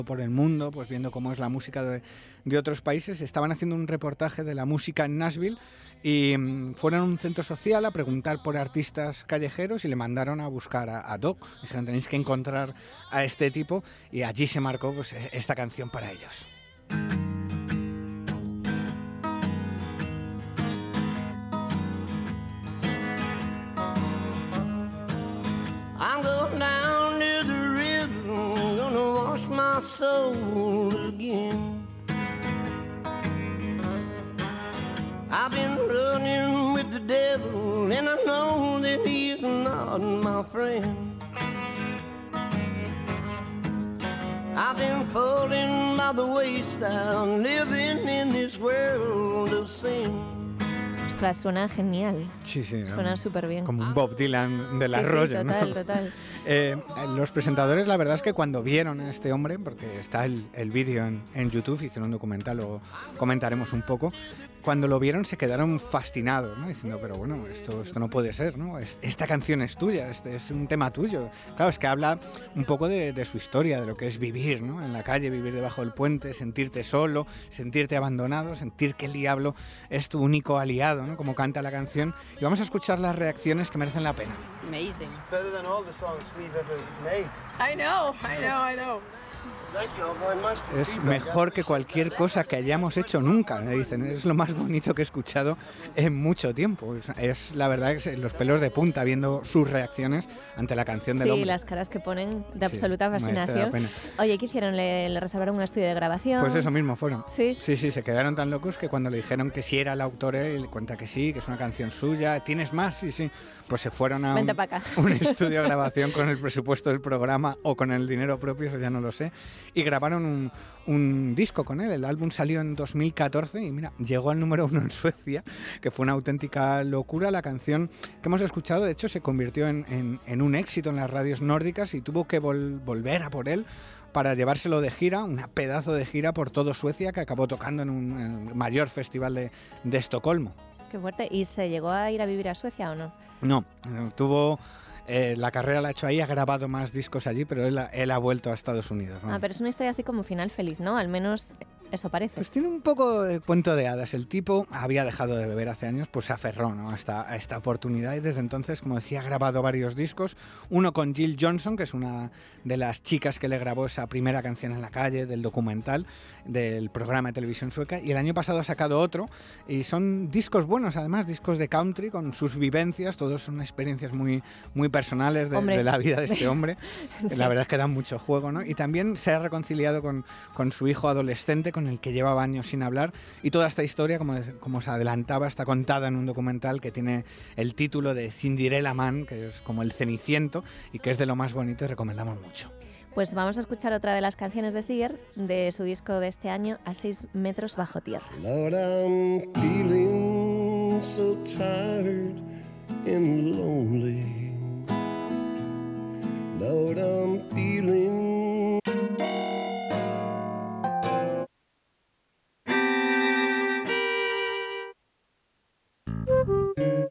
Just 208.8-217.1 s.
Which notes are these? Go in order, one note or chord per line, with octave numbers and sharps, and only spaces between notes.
G3 G#3 A#3 A#4
D#4 E4 F#4 F5 F#5
A2 F#3 G#3 D#4
F3 G5
A#2 E3 C4
B3 C4 G4 A5 D6 A#6
G4 A#4 B5
A1
F1 C2 C5
G4
D3 D#3 C#5